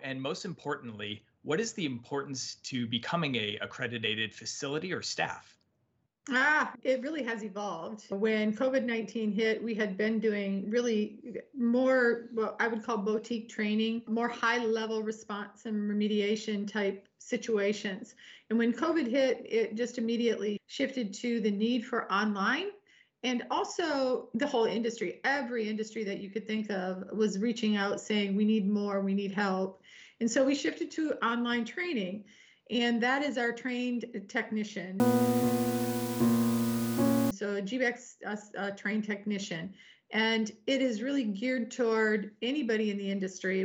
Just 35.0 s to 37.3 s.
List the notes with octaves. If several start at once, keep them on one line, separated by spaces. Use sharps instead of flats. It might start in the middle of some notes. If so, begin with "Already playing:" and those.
Already playing: A#2 B3
A#2
A#2
A#2 C#4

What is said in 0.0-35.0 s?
And most importantly, what is the importance to becoming a accredited facility or staff? Ah, it really has evolved. When COVID 19 hit, we had been doing really more, what I would call boutique training, more high level response and remediation type situations. And when COVID hit, it just immediately shifted to the need for online. And also, the whole industry, every industry that you could think of was reaching out saying, we need more, we need help. And so we shifted to online training and that is our trained technician.